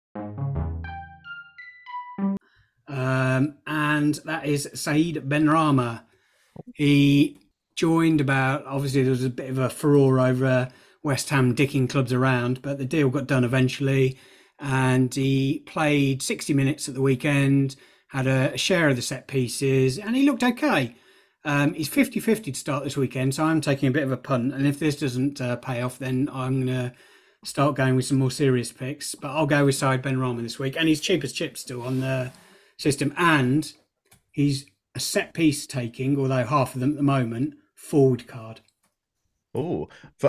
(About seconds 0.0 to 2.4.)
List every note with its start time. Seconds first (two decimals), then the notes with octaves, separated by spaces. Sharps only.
0.15 G#2
0.38 C#3
0.55 E2
0.84 G5
1.24 F6
1.58 B6
1.86 B5
2.18 G3